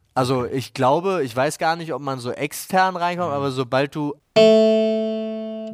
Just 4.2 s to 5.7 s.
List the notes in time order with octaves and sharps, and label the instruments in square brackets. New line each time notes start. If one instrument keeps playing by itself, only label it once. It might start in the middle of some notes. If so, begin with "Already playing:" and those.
[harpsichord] A3